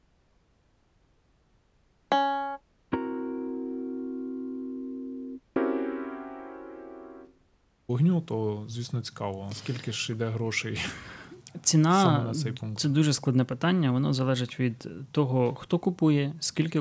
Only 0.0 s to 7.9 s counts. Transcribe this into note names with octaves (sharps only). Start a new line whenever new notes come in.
C#4
C4 E4 F#4 A#4 A#5
C4 C#4 E4 F#4 G4 A#4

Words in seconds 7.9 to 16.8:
вогню, то звісно цікаво, скільки ж йде грошей. Ціна Саме на цей пункт. це дуже складне питання. Воно залежить від того, хто купує, скільки